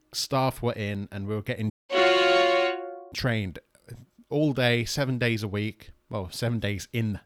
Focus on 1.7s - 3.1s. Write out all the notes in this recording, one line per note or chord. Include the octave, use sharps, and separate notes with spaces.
F4 F#4 C#5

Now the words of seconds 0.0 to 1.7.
staff were in and we were getting